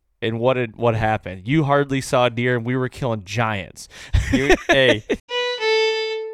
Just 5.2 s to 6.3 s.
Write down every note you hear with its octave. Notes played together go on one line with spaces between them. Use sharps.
B4
A4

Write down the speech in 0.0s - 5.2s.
And what did what happened? You hardly saw deer, and we were killing giants. You, hey,